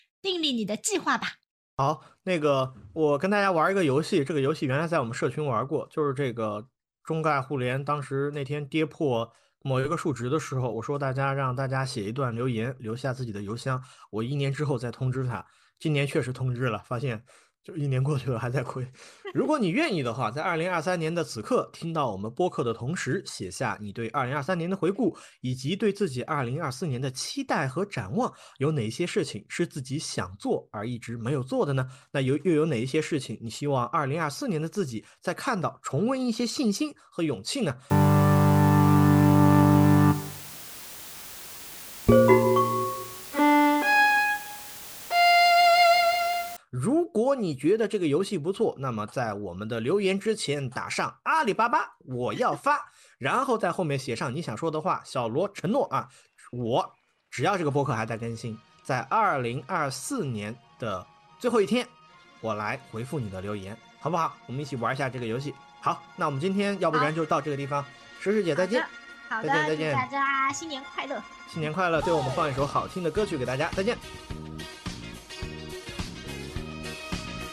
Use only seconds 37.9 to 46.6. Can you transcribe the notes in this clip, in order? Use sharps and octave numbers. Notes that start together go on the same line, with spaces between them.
G2 D3
A#2 G#4 C5
D#4 F#4 B5
C#6
D4
G#5
F5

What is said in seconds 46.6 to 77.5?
如果你觉得这个游戏不错，那么在我们的留言之前打上阿里巴巴，我要发。然后在后面写上你想说的话，小罗承诺啊，我只要这个播客还在更新，在二零二四年的最后一天，我来回复你的留言，好不好？我们一起玩一下这个游戏。好，那我们今天要不然就到这个地方，石石姐再见，好的，再见再见祝大家新年快乐。新年快乐！对我们放一首好听的歌曲给大家，再见。